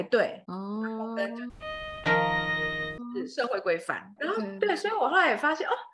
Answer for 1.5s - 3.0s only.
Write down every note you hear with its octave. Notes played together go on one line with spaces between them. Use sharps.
D#5
D#3 F3 A#4 D#5 A#6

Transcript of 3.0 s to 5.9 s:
就是社会规范，然后对，所以我后来也发现哦。